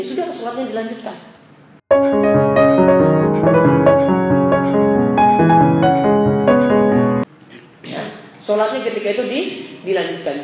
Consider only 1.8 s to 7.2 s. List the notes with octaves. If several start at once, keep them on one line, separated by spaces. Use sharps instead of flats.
C#4 C#5
G#3
D#5
C#3
C#4 D#5
F#3
C#5
D#3
G#3
E3 C#5
B4
C#3
C#4 C#5
F#3
C#3
C#4 C#5
G#3
B2
G#3 G#5
E3
G#5
C#3
C#4 F#5
G#3
C#3
B3 C#5
G#3
B2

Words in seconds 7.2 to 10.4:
Ya, sholatnya ketika itu di, dilanjutkan.